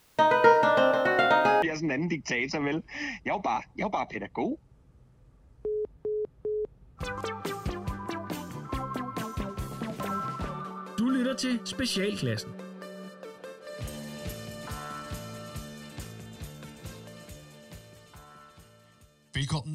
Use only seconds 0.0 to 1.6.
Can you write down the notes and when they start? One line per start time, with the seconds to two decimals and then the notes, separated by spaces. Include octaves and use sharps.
0.19 D#4
0.31 B4
0.44 A#4
0.63 D4
0.77 C4
0.93 C4
1.05 F#4
1.19 F5
1.31 D#4
1.45 G#4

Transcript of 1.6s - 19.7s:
jeg er sådan en anden diktator, vel? Jeg er jo bare, jeg er jo bare pædagog. Du lytter til Specialklassen. Velkommen